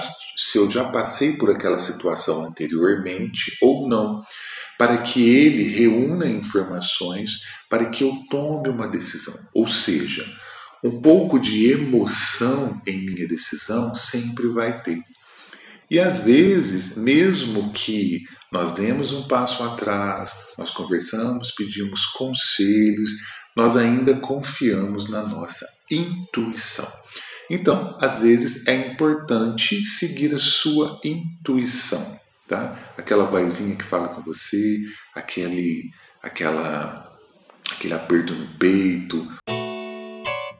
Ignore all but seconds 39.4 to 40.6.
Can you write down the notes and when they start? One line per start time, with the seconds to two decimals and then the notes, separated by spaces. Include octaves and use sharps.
39.48 A3 F#4 A4 B4
40.25 C#5 D5 F#5 A5 B5 C6